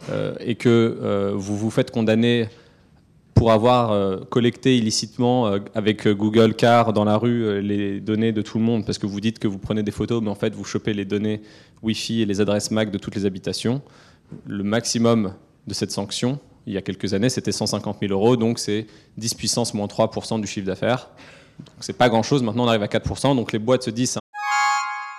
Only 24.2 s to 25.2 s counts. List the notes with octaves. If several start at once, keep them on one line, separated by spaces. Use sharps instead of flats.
G#5 C6 C#6 D#6 F6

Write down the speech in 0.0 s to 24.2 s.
et que vous vous faites condamner pour avoir collecté illicitement avec Google Car dans la rue les données de tout le monde parce que vous dites que vous prenez des photos, mais en fait vous chopez les données Wi-Fi et les adresses MAC de toutes les habitations. Le maximum de cette sanction, il y a quelques années, c'était 150 000 euros, donc c'est 10 puissance moins 3% du chiffre d'affaires. C'est pas grand chose, maintenant on arrive à 4%, donc les boîtes se disent c'est